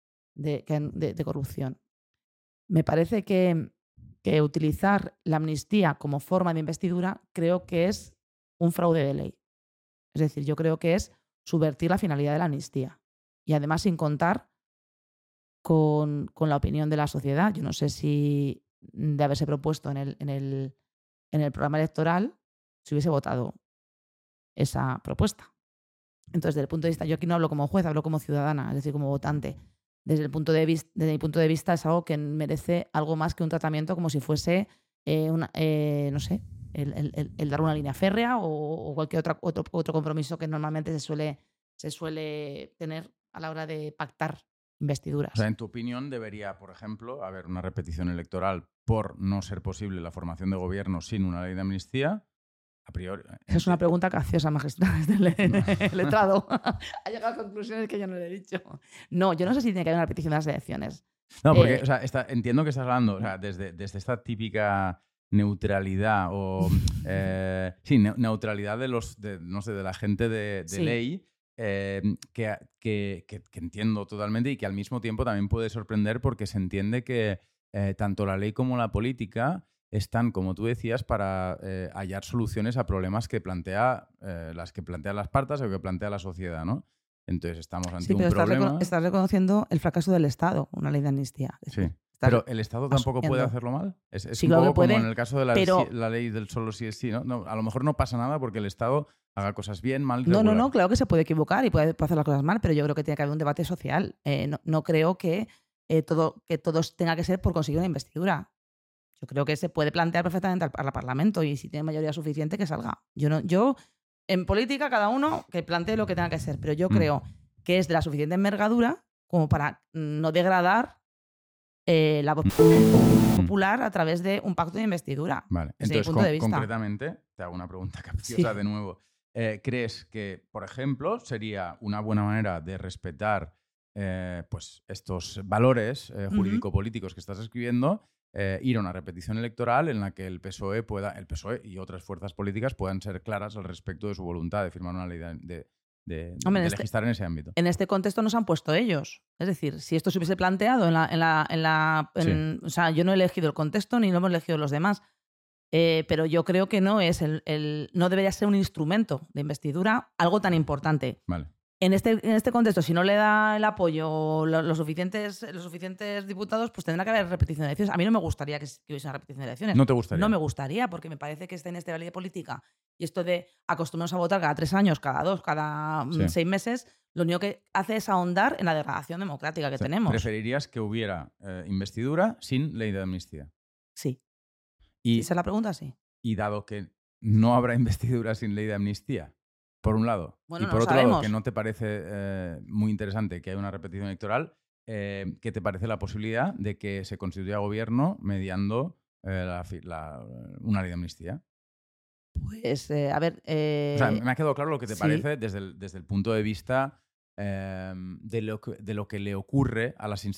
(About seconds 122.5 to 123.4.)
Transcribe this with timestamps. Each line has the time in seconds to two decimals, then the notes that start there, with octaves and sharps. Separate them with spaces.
122.59 E3 A4
122.76 A2
122.94 B1
123.11 A2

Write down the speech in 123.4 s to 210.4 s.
popular a través de un pacto de investidura. Vale, entonces con, concretamente te hago una pregunta capciosa sí. de nuevo. Eh, ¿Crees que, por ejemplo, sería una buena manera de respetar eh, pues estos valores jurídico-políticos uh -huh. que estás escribiendo? eh, ir a una repetición electoral en la que el PSOE pueda, el PSOE y otras fuerzas políticas puedan ser claras al respecto de su voluntad de firmar una ley de, de, de, Hombre, de legislar en, este, en, ese ámbito. En este contexto nos han puesto ellos. Es decir, si esto se hubiese planteado en la. En la, en la sí. O sea, yo no he elegido el contexto ni lo hemos elegido los demás. Eh, pero yo creo que no es el, el, no debería ser un instrumento de investidura algo tan importante. Vale. En este, en este contexto, si no le da el apoyo los, los, suficientes, los suficientes diputados, pues tendrá que haber repetición de elecciones. A mí no me gustaría que, que hubiese una repetición de elecciones. ¿No te gustaría? No me gustaría, porque me parece que está en este ley de política y esto de acostumbrarnos a votar cada tres años, cada dos, cada sí. seis meses, lo único que hace es ahondar en la degradación democrática que o sea, tenemos. ¿Preferirías que hubiera eh, investidura sin ley de amnistía? Sí. Y, Esa es la pregunta, sí. Y dado que no habrá investidura sin ley de amnistía, por un lado. Bueno, y por no otro sabemos. lado, que no te parece eh, muy interesante que haya una repetición electoral, eh, ¿qué te parece la posibilidad de que se constituya gobierno mediando eh, la, la, una ley de amnistía? Pues, a ver. O sea, me ha quedado claro lo que te sí. parece desde el, desde el punto de vista de lo, que, de, lo que, le ocurre a las instituciones.